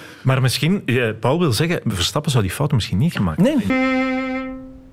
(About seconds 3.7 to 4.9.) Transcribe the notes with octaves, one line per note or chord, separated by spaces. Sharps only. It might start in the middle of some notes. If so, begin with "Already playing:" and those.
Already playing: C4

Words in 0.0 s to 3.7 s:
Maar misschien, Paul wil zeggen, Verstappen zou die fouten misschien niet gemaakt hebben.